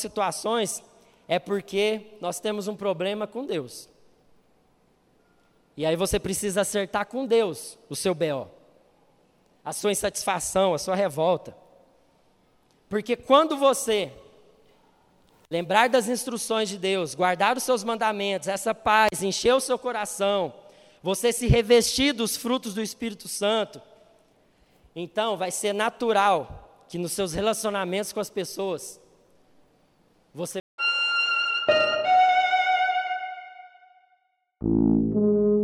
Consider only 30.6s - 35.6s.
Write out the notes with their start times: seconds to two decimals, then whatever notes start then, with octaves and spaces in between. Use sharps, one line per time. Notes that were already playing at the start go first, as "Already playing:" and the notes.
30.80 F6
31.69 D#5 F6
32.06 F#5
34.62 A1
35.14 G#3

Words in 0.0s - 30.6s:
situações, é porque nós temos um problema com Deus. E aí você precisa acertar com Deus o seu BO a sua insatisfação, a sua revolta. Porque quando você lembrar das instruções de Deus, guardar os seus mandamentos, essa paz, encher o seu coração, você se revestir dos frutos do Espírito Santo, então vai ser natural que nos seus relacionamentos com as pessoas, você